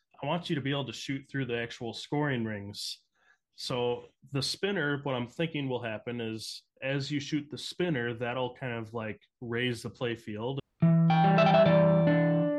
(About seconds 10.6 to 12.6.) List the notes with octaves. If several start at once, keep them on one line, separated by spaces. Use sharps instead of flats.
E3
G5
G3
E5
G5
E5
E3 D5
D4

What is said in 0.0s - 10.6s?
I want you to be able to shoot through the actual scoring rings so the spinner, what I'm thinking will happen is as you shoot the spinner, that'll kind of like raise the play field.